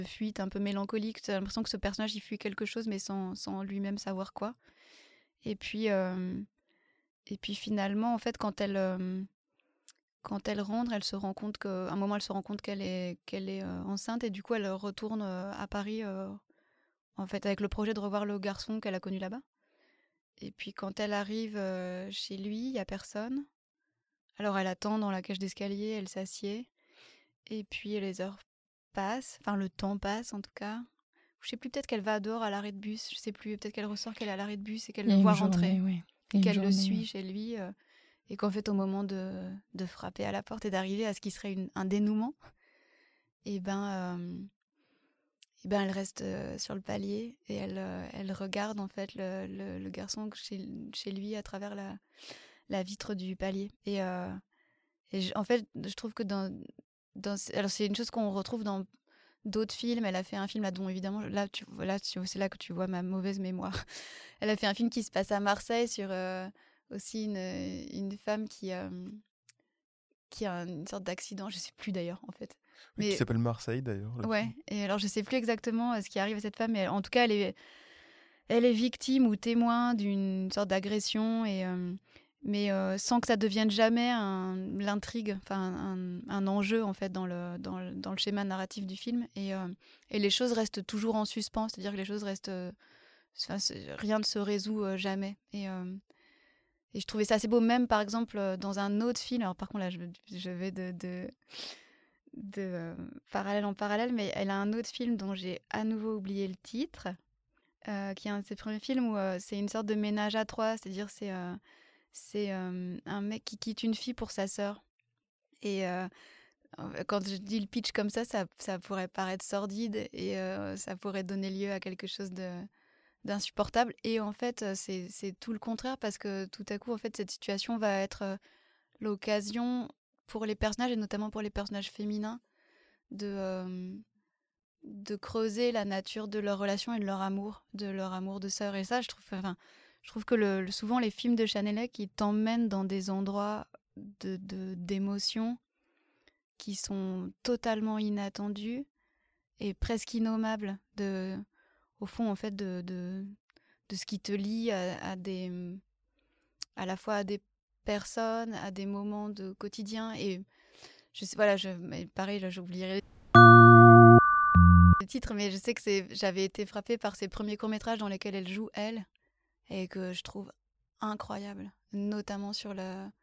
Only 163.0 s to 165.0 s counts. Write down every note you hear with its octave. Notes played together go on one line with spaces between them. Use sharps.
A#2 F4 D6 F#6
F2